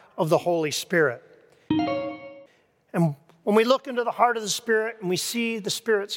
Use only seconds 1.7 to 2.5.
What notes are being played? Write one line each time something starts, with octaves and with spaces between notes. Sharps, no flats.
D#4
F5
C#5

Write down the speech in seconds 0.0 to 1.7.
of the Holy Spirit.